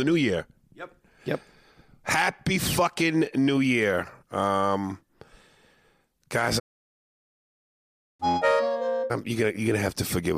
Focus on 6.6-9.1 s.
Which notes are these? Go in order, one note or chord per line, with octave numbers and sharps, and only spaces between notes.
F2 G#5
A#4 C#5 D#5
A#3
C5